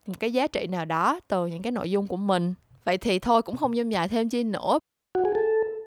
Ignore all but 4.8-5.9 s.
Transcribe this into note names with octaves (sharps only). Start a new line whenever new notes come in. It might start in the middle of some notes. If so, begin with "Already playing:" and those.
F#4
G#4
A4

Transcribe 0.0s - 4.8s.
cái giá trị nào đó từ những cái nội dung của mình. Vậy thì thôi cũng không dâm dài thêm chi nữa.